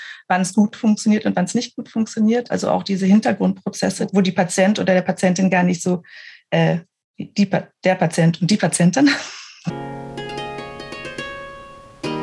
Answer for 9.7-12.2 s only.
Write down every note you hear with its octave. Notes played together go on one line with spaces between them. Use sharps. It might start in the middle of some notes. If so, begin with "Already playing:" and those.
Already playing: C#3 F3 A#3 A#4
G#4
F5
D#5
C#5
D#5
C#5
C5
C#5
D#3 G3 A#3 D#5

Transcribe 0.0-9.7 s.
wann es gut funktioniert und wann es nicht gut funktioniert. Also auch diese Hintergrundprozesse, wo die Patient oder der Patientin gar nicht so äh, die, der Patient und die Patientin